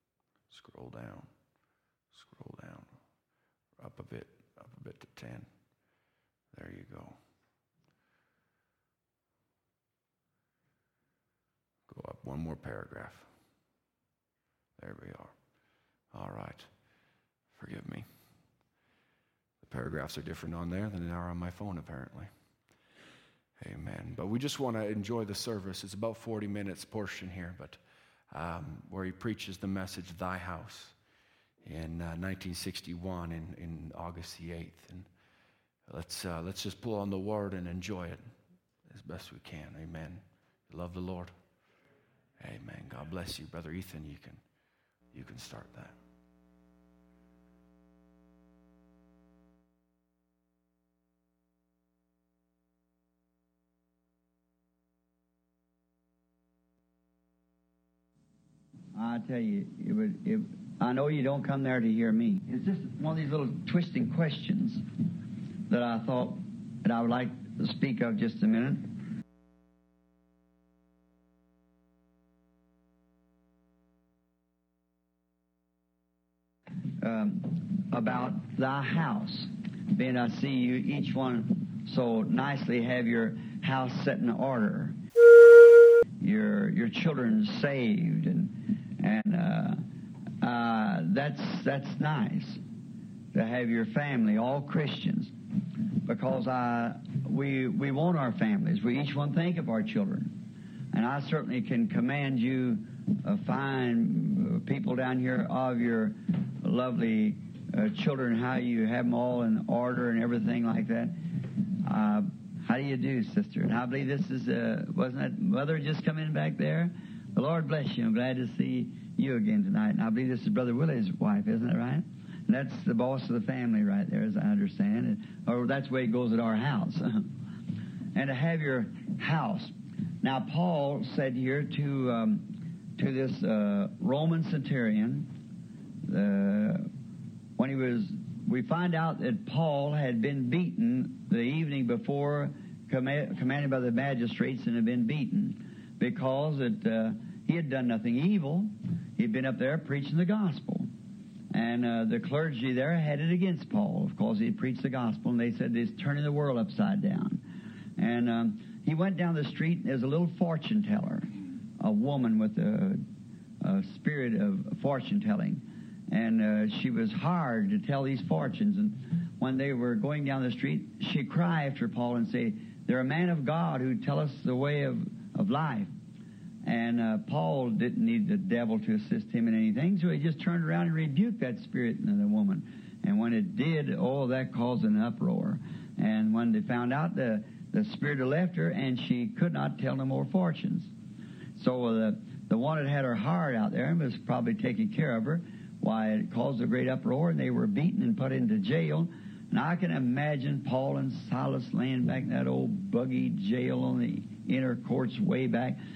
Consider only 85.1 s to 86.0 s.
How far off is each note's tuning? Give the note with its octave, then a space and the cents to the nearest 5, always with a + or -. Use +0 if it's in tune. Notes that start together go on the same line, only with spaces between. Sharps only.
A#4 +10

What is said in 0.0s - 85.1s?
scroll down, scroll down, up a bit, up a bit to 10. There you go. Go up one more paragraph. There we are. All right. Forgive me. The paragraphs are different on there than they are on my phone, apparently. Amen. But we just want to enjoy the service. It's about 40 minutes portion here, but um, where he preaches the message, Thy House, in uh, 1961 in, in August the 8th. And let's, uh, let's just pull on the word and enjoy it as best we can. Amen. Love the Lord? Amen. God bless you. Brother Ethan, you can, you can start that. I tell you, it would. It, I know you don't come there to hear me. It's just one of these little twisting questions that I thought that I would like to speak of just a minute. Um, about thy house. Being I see you each one so nicely have your house set in order,